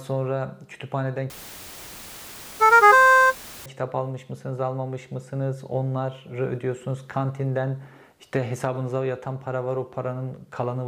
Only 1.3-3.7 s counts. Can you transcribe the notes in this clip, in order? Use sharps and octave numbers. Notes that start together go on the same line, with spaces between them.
A4
A#4
G#4
C5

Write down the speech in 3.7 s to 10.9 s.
kitap almış mısınız, almamış mısınız? Onları ödüyorsunuz. Kantinden işte hesabınıza yatan para var, o paranın kalanı